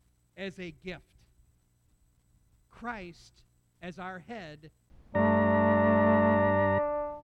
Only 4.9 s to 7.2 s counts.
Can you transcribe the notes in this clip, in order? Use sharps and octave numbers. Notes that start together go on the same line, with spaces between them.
G2 A3 D4 A#5